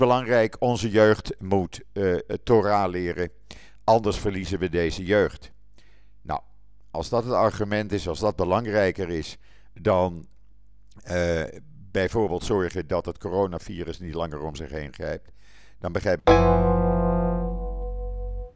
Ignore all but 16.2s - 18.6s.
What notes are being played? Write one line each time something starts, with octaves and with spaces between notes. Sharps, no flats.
F#1 E3 F3 E4 B4 F#5 G#5 C6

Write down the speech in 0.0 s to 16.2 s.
belangrijk, onze jeugd moet Torah leren, anders verliezen we deze jeugd. Nou, als dat het argument is, als dat belangrijker is dan bijvoorbeeld zorgen dat het coronavirus niet langer om zich heen grijpt, dan begrijp